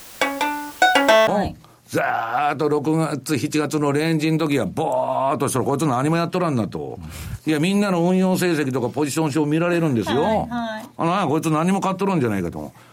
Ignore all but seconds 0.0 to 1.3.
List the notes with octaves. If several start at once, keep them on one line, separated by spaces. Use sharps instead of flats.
C#4
D4
F#5
C#4
A3